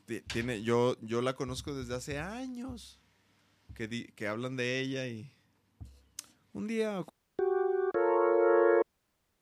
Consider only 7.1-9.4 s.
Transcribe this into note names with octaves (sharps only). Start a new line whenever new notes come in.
F#4 G4
F4 A4 A#4 C#5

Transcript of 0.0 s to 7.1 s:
ti- tiene, yo, yo la conozco desde hace años. Que, di- que hablan de ella y. Un día